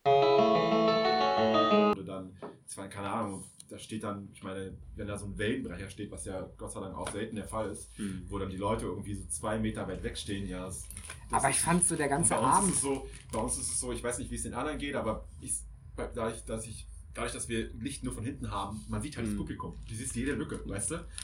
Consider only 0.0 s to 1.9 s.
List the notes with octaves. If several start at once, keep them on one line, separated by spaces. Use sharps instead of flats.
C#3
E4
A3
E3
A3
A4
F#4
C#4
A2
D#4
G#3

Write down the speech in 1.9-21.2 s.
du dann, das war keine Ahnung, da steht dann, ich meine, wenn da so ein Wellenbrecher steht, was ja Gott sei Dank auch selten der Fall ist, Mhm. wo dann die Leute irgendwie so zwei Meter weit wegstehen, ja. Das, das Aber ich fand so der ganze bei uns Abend. Ist es so, bei uns ist es so, ich weiß nicht, wie es den anderen geht, aber ich, dadurch, dass ich, dadurch, dass wir Licht nur von hinten haben, man sieht halt das Mhm. Publikum. Du siehst jede Lücke, weißt du?